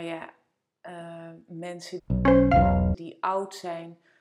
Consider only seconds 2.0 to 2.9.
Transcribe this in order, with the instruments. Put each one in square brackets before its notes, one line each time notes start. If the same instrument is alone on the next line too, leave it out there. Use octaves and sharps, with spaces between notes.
[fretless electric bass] B1
[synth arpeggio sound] C#4 C5
[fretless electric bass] E1 B1 [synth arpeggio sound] F5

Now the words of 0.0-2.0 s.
ja, eh, mensen